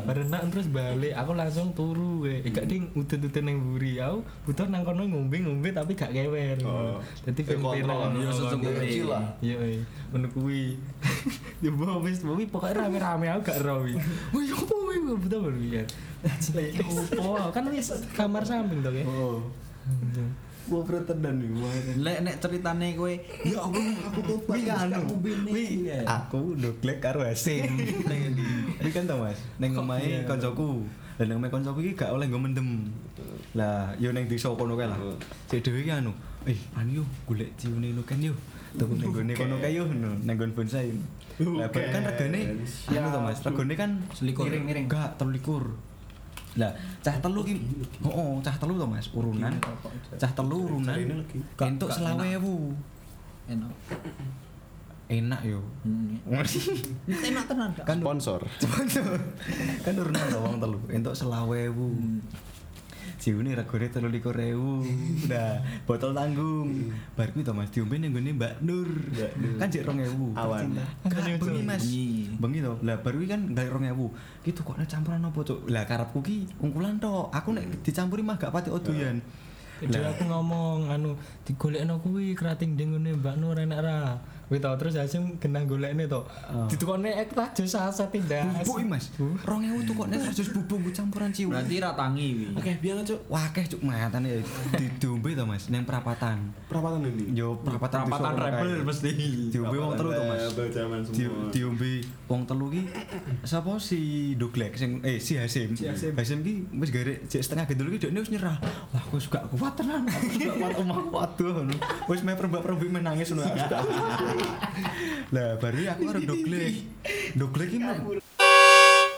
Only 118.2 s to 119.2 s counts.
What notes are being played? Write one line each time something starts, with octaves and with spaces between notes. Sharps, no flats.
G4 B4 C#5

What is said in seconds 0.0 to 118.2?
berenang terus balik. Aku langsung turu we. Eh, gak ding udut-udut nang buri. Aku butuh nang kono ngombe-ngombe tapi gak kewer Oh. Eh, kontrol. pimpinan Ya, secukupnya. Kecil lah. iya iya ngono kuwi. Ya wis wis pokoke rame-rame aku gak ero wi wih opo wih betul baru ya opo kan wis kamar samping to ya Oh. Berat tenan nih. Wah, Lek nek ceritane kowe, ya aku tuh Wi anu, wi Iya. aku doglek karo Hasim. Ning? Wi kan tau Mas, ning omahe koncoku. Lah ning omahe koncoku iki gak oleh nggo mendem. Lah yo ning desa kono kae lah. Sik dhewe ki anu, eh anu yo golek ciune lu kan yo. Tuku ning gone kono kae yo ning nggon bonsai. Lah kan regane anu to Mas, regane kan Selikur. miring-miring. Enggak, 13. Lah, cah telu ki, heeh, cah telu to Mas, urunan. Cah telu urunan. Entuk selawe ewu. Enak. Enak yo. Hmm. Enak tenan gak? kan Sponsor. kan urunan to wong telu entuk selawe ewu Jiwane regane 23.000. Nah, botol tanggung. Bar kuwi to Mas diombe ning gone Mbak Nur. Kan jek 2.000. Awan. Enggak bengi Mas. Bengi. To. Lah bar kuwi kan gak 2.000. Ki tukokne campuran apa, Cuk? Lah karepku ki ungkulan tok. Aku nek dicampuri mah gak pati odoyan. Jadi aku ngomong anu digolekno kuwi kerating ngene Mbak Nur enak ra. Kuwi tau terus Hasim genah golekne to. Ditukone ek tak jo saset tindak. Bubuk Mas. 2.000 tukokne terus bubuk nggo campuran ciu. Berarti ra tangi wi. Oke, biar cuk. Wah, akeh cuk matane di diombe to Mas ning perapatan. Perapatan ini. Yo perapatan Perapatan rebel mesti. Diombe wong telu to Mas. Di, diombe wong telu ki sapa si Doglek sing eh si Hasim. Si Hasim. Hasim ki wis garek jek setengah gendul ki dekne wis nyerah. Wah, aku suka kuat tenan. Aku suka kuat omah waduh ngono. Wis meh perbak-perbik menangis ngono. Lah baru aku karo Doglek. Doglek ki mah